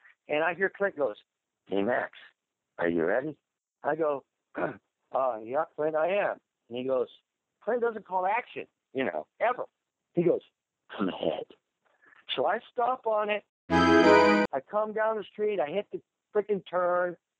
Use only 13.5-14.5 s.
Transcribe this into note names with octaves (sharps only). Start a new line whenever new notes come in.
F2 E4 G#4 G6
G#3 D#4 B4 D7